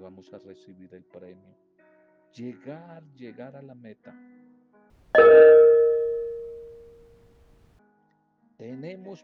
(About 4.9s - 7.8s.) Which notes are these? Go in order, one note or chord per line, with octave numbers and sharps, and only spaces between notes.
A#4 D#5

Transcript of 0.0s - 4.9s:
vamos a recibir el premio. Llegar, llegar a la meta.